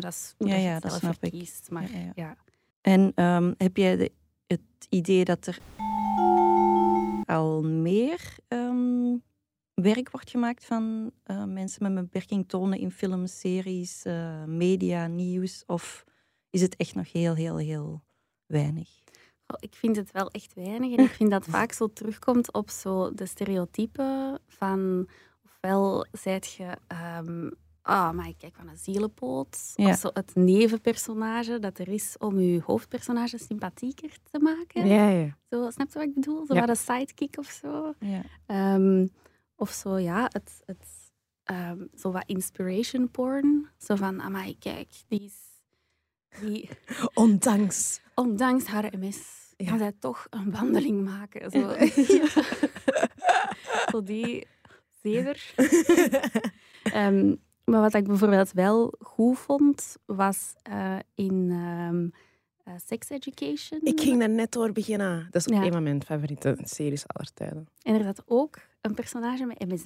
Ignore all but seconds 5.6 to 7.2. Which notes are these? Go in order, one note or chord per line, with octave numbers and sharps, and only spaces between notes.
G#3 A5
G#5
G#3
G5
F4 F#5 G#5
G#3 G5 A5
G#3
E4
G#3